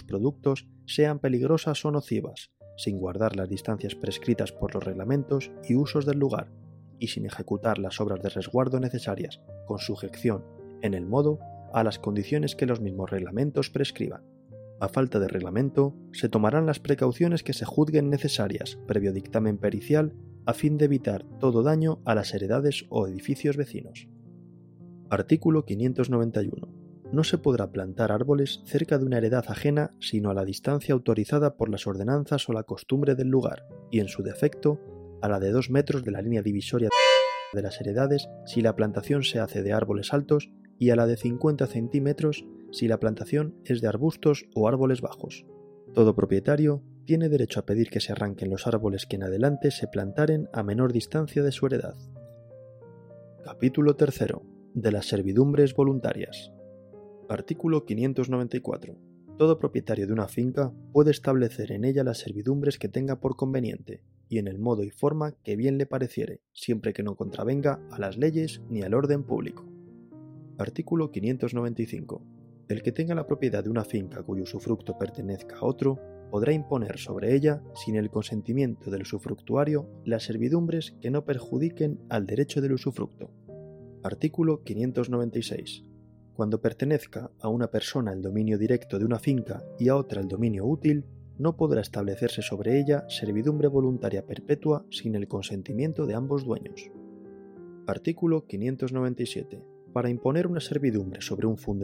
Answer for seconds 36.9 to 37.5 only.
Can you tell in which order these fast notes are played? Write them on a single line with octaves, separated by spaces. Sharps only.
B4 D5 C5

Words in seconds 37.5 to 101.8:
de las heredades si la plantación se hace de árboles altos y a la de 50 centímetros si la plantación es de arbustos o árboles bajos. Todo propietario tiene derecho a pedir que se arranquen los árboles que en adelante se plantaren a menor distancia de su heredad. Capítulo 3. De las servidumbres voluntarias. Artículo 594. Todo propietario de una finca puede establecer en ella las servidumbres que tenga por conveniente, y en el modo y forma que bien le pareciere, siempre que no contravenga a las leyes ni al orden público. Artículo 595. El que tenga la propiedad de una finca cuyo usufructo pertenezca a otro podrá imponer sobre ella, sin el consentimiento del usufructuario, las servidumbres que no perjudiquen al derecho del usufructo. Artículo 596. Cuando pertenezca a una persona el dominio directo de una finca y a otra el dominio útil, no podrá establecerse sobre ella servidumbre voluntaria perpetua sin el consentimiento de ambos dueños. Artículo 597. Para imponer una servidumbre sobre un fondo